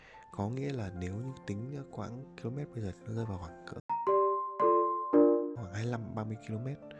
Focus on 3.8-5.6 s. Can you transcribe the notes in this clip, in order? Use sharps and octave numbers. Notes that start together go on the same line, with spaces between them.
A#5
G4 D5 C6
F4 A4 D5 C6
D4 F4 A#4 D5